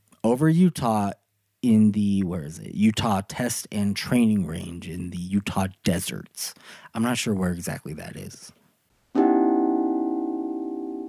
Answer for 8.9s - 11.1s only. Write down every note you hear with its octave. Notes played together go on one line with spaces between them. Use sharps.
B3 C#4 D#4 E4 G4 F#5